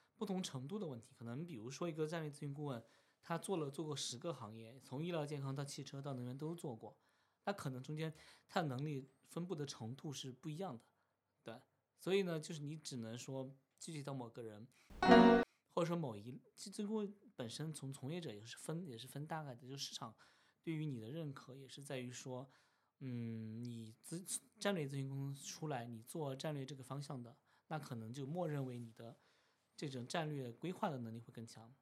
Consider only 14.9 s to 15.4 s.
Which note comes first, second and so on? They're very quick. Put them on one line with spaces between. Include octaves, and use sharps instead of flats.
F#4 F#3 B3 A#3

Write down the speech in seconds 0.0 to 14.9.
不同程度的问题。可能比如说一个战略咨询顾问，他做了做过十个行业，从医疗健康到汽车到能源都做过，那可能中间他的能力分布的程度是不一样的，对。所以呢，就是你只能说具体到某个人，